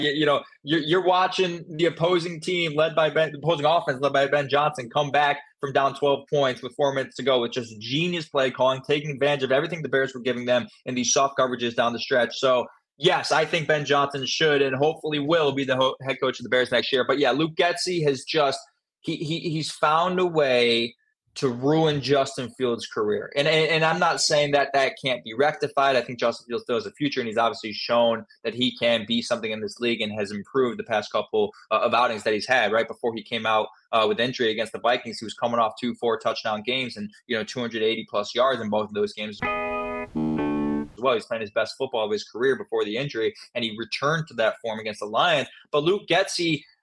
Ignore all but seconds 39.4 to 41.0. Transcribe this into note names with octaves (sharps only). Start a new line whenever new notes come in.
B3 G#4 D#5
D#2
D2 A3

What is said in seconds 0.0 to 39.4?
You, you know, you're, you're, watching the opposing team led by Ben, the opposing offense led by Ben Johnson come back from down 12 points with four minutes to go with just genius play calling, taking advantage of everything the Bears were giving them in these soft coverages down the stretch. So, yes, I think Ben Johnson should and hopefully will be the ho- head coach of the Bears next year. But yeah, Luke Getsy has just he, he he's found a way to ruin Justin Fields' career. And, and, and I'm not saying that that can't be rectified. I think Justin Fields still has a future, and he's obviously shown that he can be something in this league and has improved the past couple uh, of outings that he's had. Right before he came out uh, with injury against the Vikings, he was coming off two four touchdown games and you know 280 plus yards in both of those games